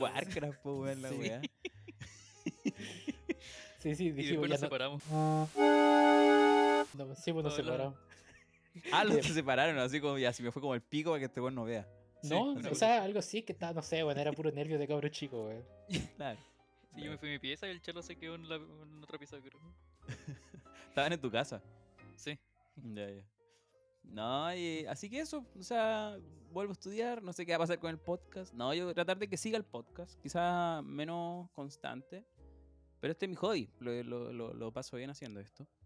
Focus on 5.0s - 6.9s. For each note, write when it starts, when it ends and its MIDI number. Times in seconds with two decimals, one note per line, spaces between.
5.06 5.43 51
5.57 6.81 62
5.57 6.81 68
5.57 6.81 78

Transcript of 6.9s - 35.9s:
no- sí, pues nos separamos. Ah, los se separaron, así como ya, si me fue como el pico para que este weón no vea. No, Sí, o sea, algo así que estaba, no sé, bueno, era puro nervio de cabro chico, weón. Claro. Sí, yo me fui a mi pieza y el chelo se quedó en, la, en otra pieza, creo. Estaban en tu casa. Sí. Ya, ya. No, y así que eso, o sea, vuelvo a estudiar, no sé qué va a pasar con el podcast. No, yo voy a tratar de que siga el podcast, quizás menos constante. Pero este es mi hobby, lo, lo, lo, lo paso bien haciendo esto.